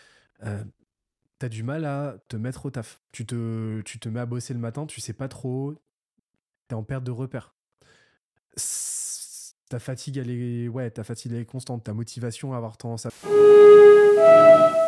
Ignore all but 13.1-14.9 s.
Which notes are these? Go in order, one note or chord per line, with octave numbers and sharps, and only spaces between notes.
G#4
E5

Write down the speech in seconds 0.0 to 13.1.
Euh, tu as du mal à te mettre au taf. Tu te, tu te mets à bosser le matin, tu sais pas trop, tu es en perte de repères ta fatigue, elle est, ouais, ta fatigue est constante, ta motivation va avoir tendance à